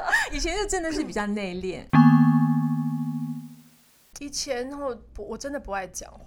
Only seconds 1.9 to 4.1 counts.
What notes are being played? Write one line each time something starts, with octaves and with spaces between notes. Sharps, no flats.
D#3 A#3 B3 G#5 C#6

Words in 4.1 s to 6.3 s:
以前我不，我真的不爱讲话。